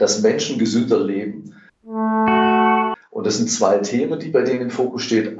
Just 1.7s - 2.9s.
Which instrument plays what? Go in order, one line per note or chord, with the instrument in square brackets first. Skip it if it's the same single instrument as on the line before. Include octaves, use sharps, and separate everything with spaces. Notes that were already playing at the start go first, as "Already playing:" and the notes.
[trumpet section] A3
[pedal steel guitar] F#4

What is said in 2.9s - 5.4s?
Und das sind zwei Themen, die bei denen im Fokus stehen.